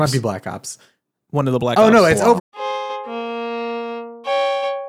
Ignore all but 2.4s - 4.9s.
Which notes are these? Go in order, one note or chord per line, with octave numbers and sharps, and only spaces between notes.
G#4 C5
A#3
C#5 G5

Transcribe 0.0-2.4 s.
It Ops. might be Black Ops. one of the Black. Ops. Oh Ops. no, it's Swaps.